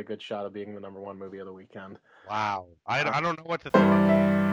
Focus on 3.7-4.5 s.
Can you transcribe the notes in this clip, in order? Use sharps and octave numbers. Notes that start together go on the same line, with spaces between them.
G2 E3 G3 C5
D5
E5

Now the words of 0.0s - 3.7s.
good shot of being the number one movie of the weekend. Wow. I, I don't know what to